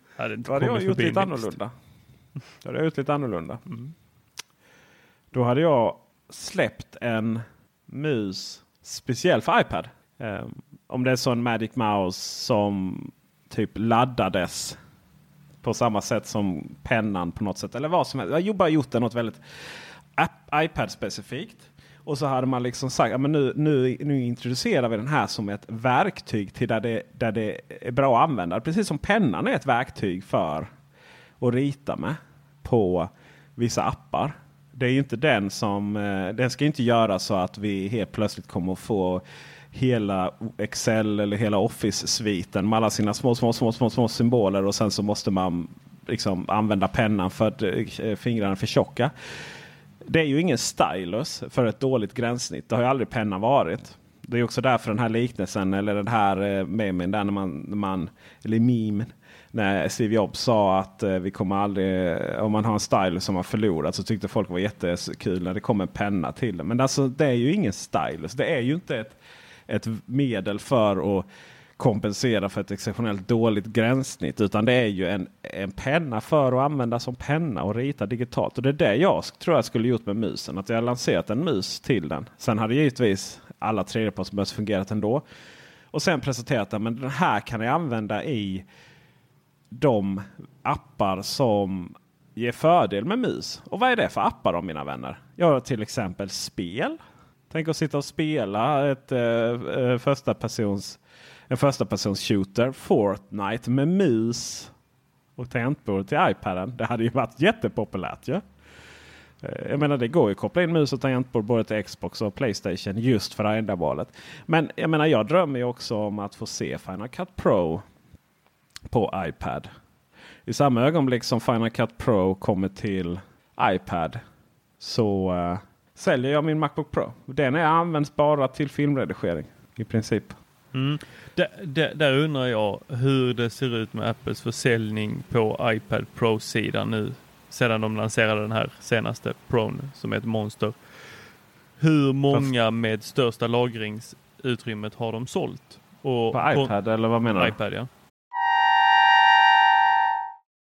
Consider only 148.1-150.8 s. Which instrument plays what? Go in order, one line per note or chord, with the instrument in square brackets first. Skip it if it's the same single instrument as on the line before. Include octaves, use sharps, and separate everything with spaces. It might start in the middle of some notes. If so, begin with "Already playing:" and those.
[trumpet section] G5 A5 A#5